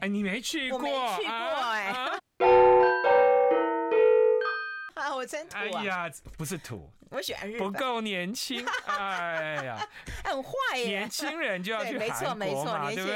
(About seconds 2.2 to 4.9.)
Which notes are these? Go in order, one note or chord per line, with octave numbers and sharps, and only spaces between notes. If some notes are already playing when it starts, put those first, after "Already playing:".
F#4 B4 F5 G5 A5
B5 G6
B4 C#5 D5 G5 A#5
E4 A#4
A4 B4
D#6 G6